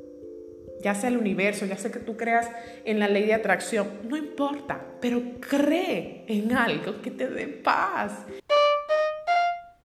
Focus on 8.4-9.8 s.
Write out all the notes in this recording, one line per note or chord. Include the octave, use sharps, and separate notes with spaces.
D5
D#5
F5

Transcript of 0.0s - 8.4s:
Ya sea el universo, ya sea que tú creas en la ley de atracción, no importa, pero cree en algo que te dé paz